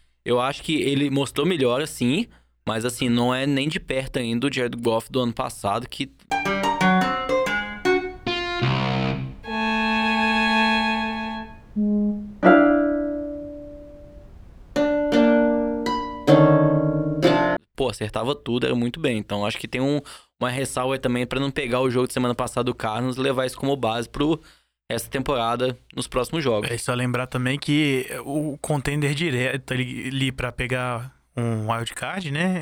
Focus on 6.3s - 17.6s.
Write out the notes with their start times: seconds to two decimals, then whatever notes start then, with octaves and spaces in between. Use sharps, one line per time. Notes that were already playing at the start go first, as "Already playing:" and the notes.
6.31 G5
6.45 G3
6.63 A#5
6.81 F#3
7.01 C4
7.29 C5
7.46 G#3
7.85 F#4
8.27 F4
8.62 C2
9.47 A3 G#5
11.76 G#3
12.43 D4 E4 F5
14.76 D4
15.12 A#3 D4
15.86 B5
16.27 D3 D#3 C#4 A5
17.23 C3 F3 D4 A5